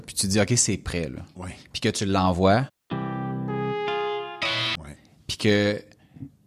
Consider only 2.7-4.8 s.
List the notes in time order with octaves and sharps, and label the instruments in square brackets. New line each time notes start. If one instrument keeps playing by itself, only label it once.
[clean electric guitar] C2 E3 [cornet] G4
[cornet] G#4
[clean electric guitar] F4
[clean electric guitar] E4 [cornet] C#5 [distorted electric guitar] D#5 F#5